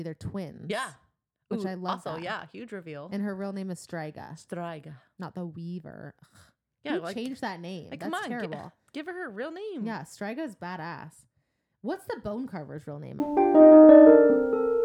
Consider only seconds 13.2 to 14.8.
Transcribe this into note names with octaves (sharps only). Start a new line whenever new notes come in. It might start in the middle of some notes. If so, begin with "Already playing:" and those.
Already playing: D4
F4 G4 G5
D#4 D#5
C4
D#4 D#5
A4
D4 D5
A4 A#4
C4
A4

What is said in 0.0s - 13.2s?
They're twins. Yeah, Which Ooh, I love Also, that. yeah, huge reveal. and her real name is Stryga, Stryga. not the Weaver. Ugh, Yeah, like, changed that name. like That's come on, terrible. give her her real name. Yeah, Stryga's badass. What's the bone carver's real name?